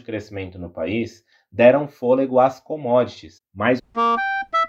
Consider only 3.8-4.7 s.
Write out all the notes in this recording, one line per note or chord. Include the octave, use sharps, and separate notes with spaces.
A#3
G5
E5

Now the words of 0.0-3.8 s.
crescimento no país deram fôlego às commodities, mas